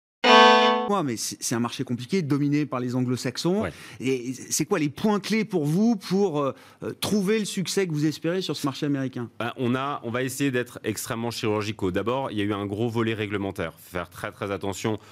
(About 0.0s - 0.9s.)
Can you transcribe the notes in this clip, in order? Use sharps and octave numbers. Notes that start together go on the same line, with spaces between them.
A3 B3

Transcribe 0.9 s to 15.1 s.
moi, mais c'est un marché compliqué dominé par les anglo-saxons. Et c'est quoi les points clés pour vous pour euh, euh, trouver le succès que vous espérez sur ce marché américain? Ben, on, a, on va essayer d'être extrêmement chirurgicaux. D'abord, il y a eu un gros volet réglementaire. Faire très très attention